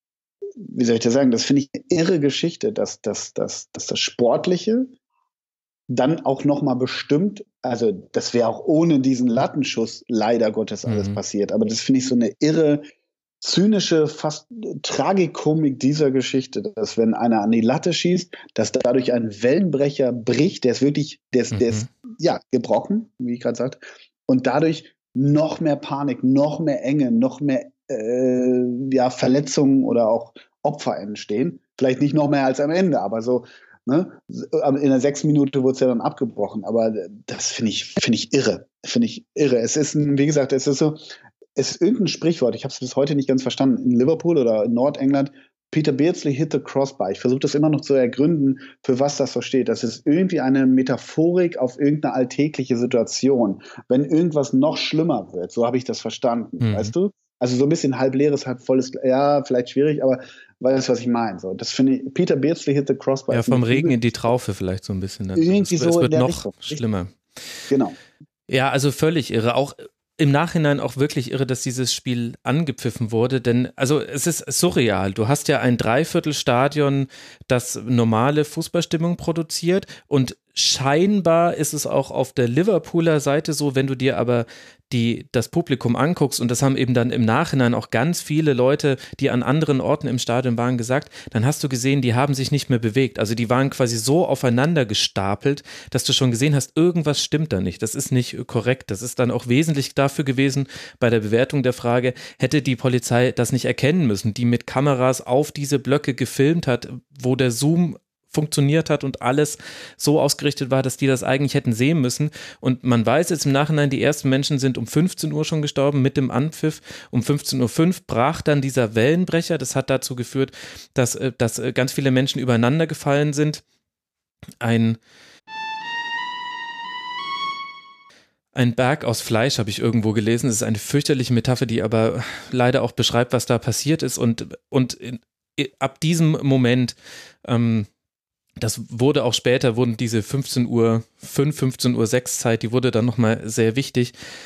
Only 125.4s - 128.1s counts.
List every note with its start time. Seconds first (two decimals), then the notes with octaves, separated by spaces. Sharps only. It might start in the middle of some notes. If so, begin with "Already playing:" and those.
125.50 A5
125.85 A#5
126.18 B5
126.51 A#5
126.85 B5
127.19 C#6